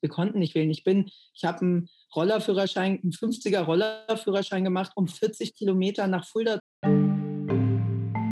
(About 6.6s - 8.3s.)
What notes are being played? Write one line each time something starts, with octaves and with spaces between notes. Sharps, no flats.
D3 G3 D4 A4
A2 F3 C4 G4
A3